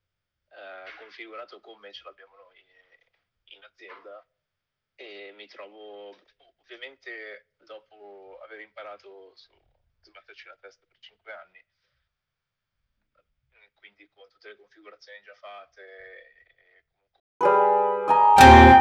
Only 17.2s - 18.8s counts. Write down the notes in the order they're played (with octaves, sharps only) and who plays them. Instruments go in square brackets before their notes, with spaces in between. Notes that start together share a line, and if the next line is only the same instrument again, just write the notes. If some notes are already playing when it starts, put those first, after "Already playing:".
[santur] G3 G#4 B4
D#5 G#5 A#5
[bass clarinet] D#2 [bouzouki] A#2 C4 [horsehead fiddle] G5